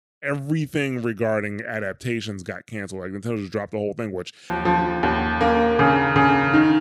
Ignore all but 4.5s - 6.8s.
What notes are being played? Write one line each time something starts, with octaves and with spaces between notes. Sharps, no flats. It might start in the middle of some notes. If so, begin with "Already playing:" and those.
Already playing: D#2 F3
F3
D#2
A#3
C#3
C#3
D#3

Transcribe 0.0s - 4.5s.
Everything regarding adaptations got canceled. Like Nintendo just dropped the whole thing, which